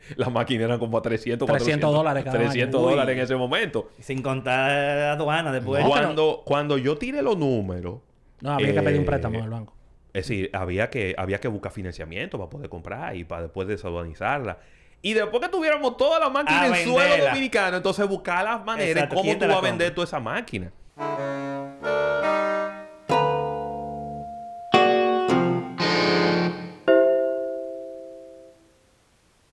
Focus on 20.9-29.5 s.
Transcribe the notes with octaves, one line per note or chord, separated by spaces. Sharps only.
D3 G#3 E4
C#3
D2 A3 D4 A#4
G3 D#4
D2 B4 F5 A#5
A#3 F#4 G#4 D5
C2 C3 F3
G#2 D3 F3 G#3 D#4
E4 G4 C5 E5